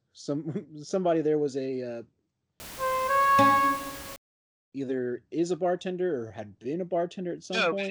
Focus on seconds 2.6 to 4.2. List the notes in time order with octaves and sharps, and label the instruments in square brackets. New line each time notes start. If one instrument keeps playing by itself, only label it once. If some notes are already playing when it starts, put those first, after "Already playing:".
[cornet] C5
C#5
[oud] C#4